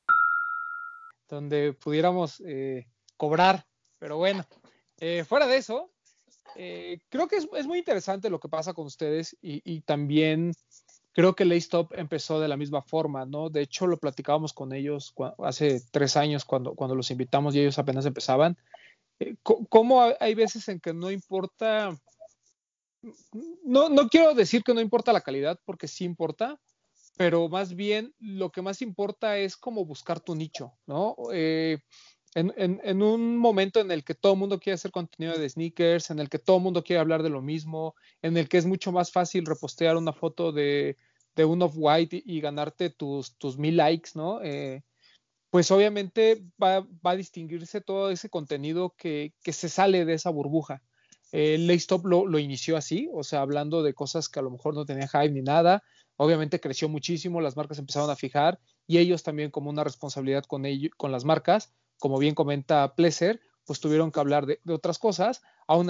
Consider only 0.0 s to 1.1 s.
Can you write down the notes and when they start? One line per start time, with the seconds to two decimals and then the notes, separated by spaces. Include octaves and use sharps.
0.09 E6 F6